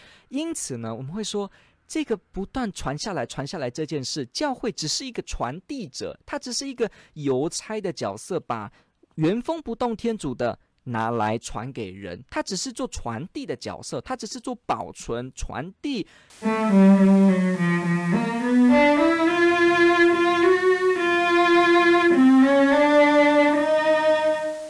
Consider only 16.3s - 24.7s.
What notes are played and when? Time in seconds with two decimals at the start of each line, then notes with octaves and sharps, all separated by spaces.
16.43 A3
16.71 G3
17.00 G3
17.28 F#3
17.57 F3
17.85 F3
18.14 A#3
18.43 B3
18.71 D4
19.00 E4
19.28 F4
20.13 F4
20.42 F#4
20.99 F4
22.13 C4
22.42 C#4
22.71 D4
23.57 D#4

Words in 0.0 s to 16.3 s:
因此呢，我们会说。这个不断传下来、传下来这件事，教会只是一个传递者，他只是一个邮差的角色，把原封不动天主的拿来传给人，他只是做传递的角色，他只是做保存、传递。